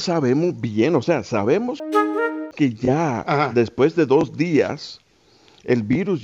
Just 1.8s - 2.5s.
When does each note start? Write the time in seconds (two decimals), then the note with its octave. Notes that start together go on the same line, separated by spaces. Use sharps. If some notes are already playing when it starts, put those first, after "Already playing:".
Already playing: D#4
1.93 G#4
2.13 G#4
2.18 A#4